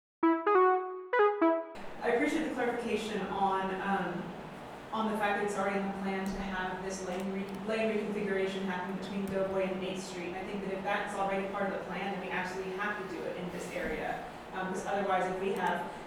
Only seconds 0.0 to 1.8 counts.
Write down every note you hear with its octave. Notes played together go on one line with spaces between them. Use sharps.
E4
G#4
F#4
B4
G#4
E4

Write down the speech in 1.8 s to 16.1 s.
I appreciate the clarification on, um, on the fact that it's already in the plan to have this lane re, lane reconfiguration happen between Doughboy and Eighth Street. And I think that if that's already part of the plan, then we absolutely have to do it in this area. Because otherwise, if we have